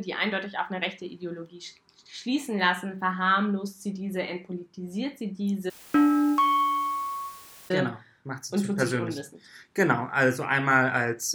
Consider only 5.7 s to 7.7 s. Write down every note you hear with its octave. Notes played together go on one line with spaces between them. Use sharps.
D4
C#6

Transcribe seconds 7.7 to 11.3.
genau. Macht sie und zu persönlich. Genau, also einmal als